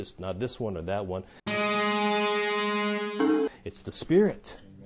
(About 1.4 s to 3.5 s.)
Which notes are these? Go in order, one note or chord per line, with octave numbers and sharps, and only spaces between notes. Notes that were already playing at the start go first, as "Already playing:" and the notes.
G#3
C#4 D#4 A4